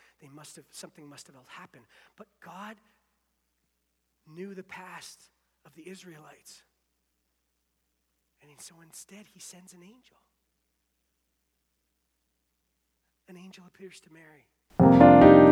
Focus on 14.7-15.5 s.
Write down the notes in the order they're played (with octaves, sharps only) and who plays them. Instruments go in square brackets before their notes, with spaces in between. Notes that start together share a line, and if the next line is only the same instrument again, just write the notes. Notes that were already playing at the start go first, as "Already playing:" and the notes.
[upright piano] F2 C3 G3 A#3
D4 F4
D#4 G4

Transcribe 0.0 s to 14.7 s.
They must have, something must have happened. But God knew the past of the Israelites. And so instead, he sends an angel. An angel appears to Mary,